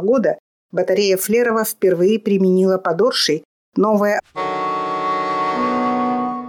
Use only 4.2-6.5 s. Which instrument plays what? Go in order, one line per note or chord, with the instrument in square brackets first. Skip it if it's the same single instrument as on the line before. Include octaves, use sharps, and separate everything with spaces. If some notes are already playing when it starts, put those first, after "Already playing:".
[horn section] D3 D#3 F#3 [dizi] C#6
[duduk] B3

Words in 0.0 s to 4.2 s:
года батарея Флерова впервые применила под Оршей новое